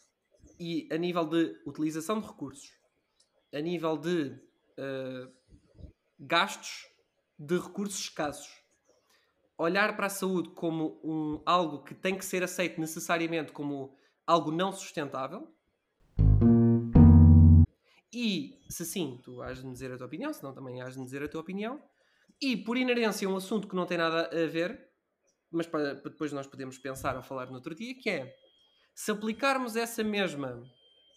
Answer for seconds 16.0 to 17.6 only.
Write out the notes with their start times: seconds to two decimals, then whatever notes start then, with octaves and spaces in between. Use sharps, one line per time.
16.19 G#1
16.41 A#2
16.95 F2 D#3 A#3 B3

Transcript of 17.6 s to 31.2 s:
e se sim, tu has de me dizer a tua opinião, se não também has de me dizer a tua opinião, e por inerência um assunto que não tem nada a ver, mas para, depois nós podemos pensar ou falar no outro dia, que é se aplicarmos essa mesma